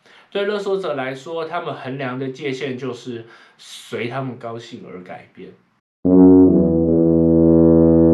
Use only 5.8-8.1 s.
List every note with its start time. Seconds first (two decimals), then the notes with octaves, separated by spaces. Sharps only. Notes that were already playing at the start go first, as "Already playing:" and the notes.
6.05 F#2
6.47 E2
6.88 E2